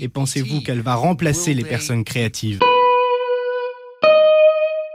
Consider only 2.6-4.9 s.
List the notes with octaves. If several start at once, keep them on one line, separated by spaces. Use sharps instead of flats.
B4
D#5